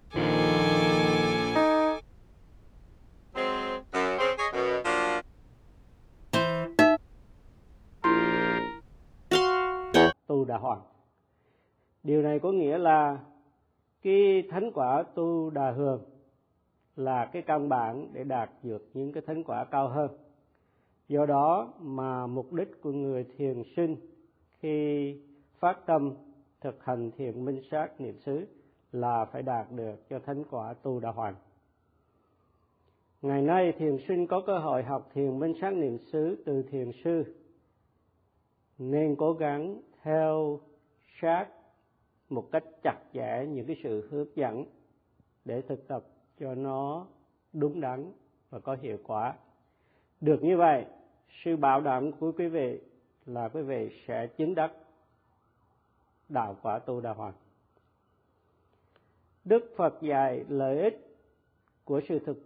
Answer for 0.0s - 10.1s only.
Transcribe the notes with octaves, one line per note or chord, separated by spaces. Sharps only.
A#1 D#3 F3 A4 G#5 D6
D#4
F#3 G#3 C4
F#2
C#3 C4
G#4 C#5 D#5
F#2 B2
F3 F#3 A#3 D4
E3 C5
D#4 E5
A#1 F3 E4 F4 G4 A#4 C6
F#4 F5 C6
E2 C#5 F#5 G5